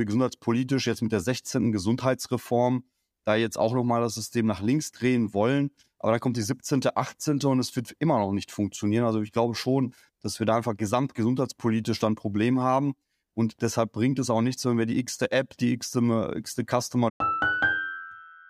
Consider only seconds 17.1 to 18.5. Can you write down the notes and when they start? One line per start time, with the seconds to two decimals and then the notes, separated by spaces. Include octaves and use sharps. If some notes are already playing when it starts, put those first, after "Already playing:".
17.20 E6
17.42 F#6
17.62 G6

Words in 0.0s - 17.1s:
wir gesundheitspolitisch jetzt mit der 16. Gesundheitsreform da jetzt auch nochmal das System nach links drehen wollen. Aber dann kommt die 17., 18. und es wird immer noch nicht funktionieren. Also ich glaube schon, dass wir da einfach gesamtgesundheitspolitisch dann Probleme haben. Und deshalb bringt es auch nichts, wenn wir die x-te App, die x-te, x-te Customer